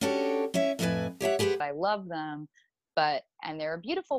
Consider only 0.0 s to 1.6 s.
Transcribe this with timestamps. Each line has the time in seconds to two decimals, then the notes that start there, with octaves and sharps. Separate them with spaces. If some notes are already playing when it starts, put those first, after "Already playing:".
0.01 C#4 D4 F#4 G4 A4 C#5
0.54 C#4 E4 C#5 E5
0.79 F2 A2 E4 F#4 B4 G#5
1.21 G4 C#5 E5 F#5
1.39 G4 G#4 B4 C5 F#5